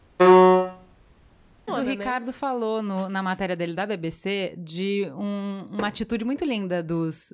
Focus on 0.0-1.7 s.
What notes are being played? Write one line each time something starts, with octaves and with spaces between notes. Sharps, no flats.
F#3